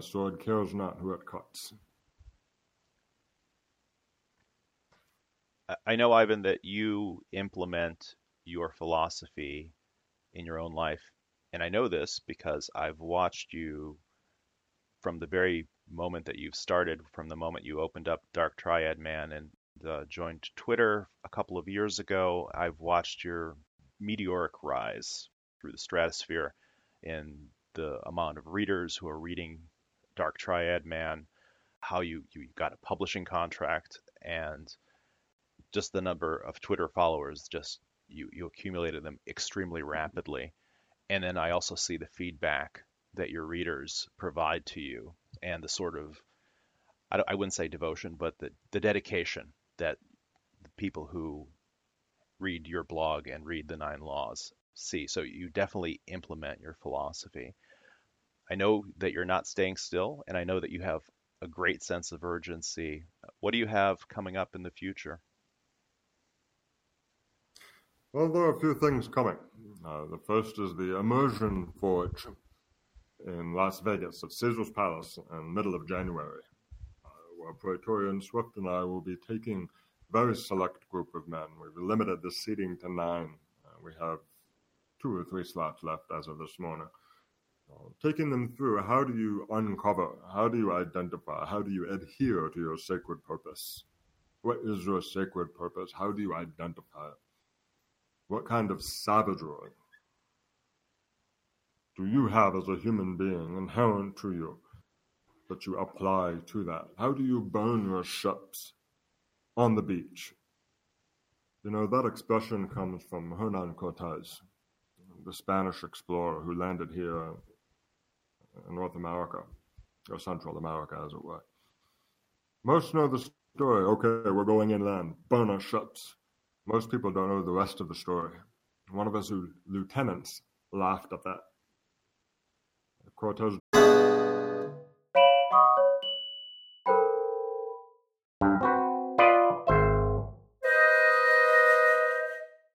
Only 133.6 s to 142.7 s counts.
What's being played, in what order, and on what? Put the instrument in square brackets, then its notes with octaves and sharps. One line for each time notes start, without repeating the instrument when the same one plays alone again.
[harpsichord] G2 B2 G#3 B3 E5 F#5
[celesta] C#5 F5 B5 D7 E7 F#7
D#5 F#5 B5 C#6 D#6
C#5
F#7
A4 A#4 C5 G5 B5
[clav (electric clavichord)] G2
C4 F#4 B4
F4 B4 D5 D#5
G#1 C5 E5
[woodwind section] B4 C5 D#5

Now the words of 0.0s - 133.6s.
sword cares not who it cuts. I know, Ivan, that you implement your philosophy in your own life. And I know this because I've watched you from the very moment that you've started, from the moment you opened up Dark Triad Man and uh, joined Twitter a couple of years ago. I've watched your meteoric rise through the stratosphere in the amount of readers who are reading Dark Triad Man, how you, you got a publishing contract, and just the number of Twitter followers, just you, you accumulated them extremely rapidly. And then I also see the feedback that your readers provide to you and the sort of, I, I wouldn't say devotion, but the, the dedication that the people who read your blog and read the nine laws see. So you definitely implement your philosophy. I know that you're not staying still, and I know that you have a great sense of urgency. What do you have coming up in the future? Well, there are a few things coming. Uh, the first is the Immersion Forge in Las Vegas at Caesar's Palace in middle of January, uh, where Praetorian Swift and I will be taking a very select group of men. We've limited the seating to nine. Uh, we have two or three slots left as of this morning. Uh, taking them through, how do you uncover? How do you identify? How do you adhere to your sacred purpose? What is your sacred purpose? How do you identify it? What kind of savagery do you have as a human being inherent to you that you apply to that? How do you burn your ships on the beach? You know, that expression comes from Hernan Cortez the Spanish explorer who landed here in North America, or Central America, as it were. Most know the story. Okay, we're going inland. Burn our ships. Most people don't know the rest of the story. One of his lieutenants laughed at that. Cortez